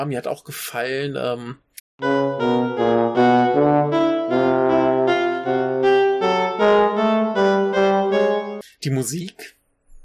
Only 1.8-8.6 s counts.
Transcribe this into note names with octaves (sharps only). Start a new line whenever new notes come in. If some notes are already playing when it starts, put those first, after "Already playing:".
C#3 B4
B2 A#4
A#2 G#4
B2 F#4
D3
E4
C3 F4
E4
F4
C3 F#4
G4
F#3 A4
G#3 A#4
A3 A4
G3 B4
G3 C5
G#3 C#5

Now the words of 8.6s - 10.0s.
die Musik.